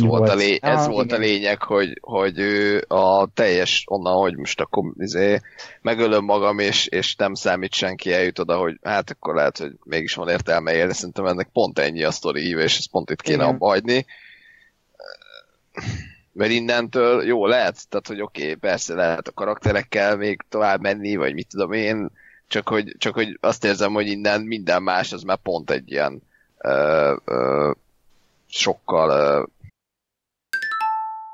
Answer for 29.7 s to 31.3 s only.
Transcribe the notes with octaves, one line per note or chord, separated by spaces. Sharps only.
G6
A6
E6
A5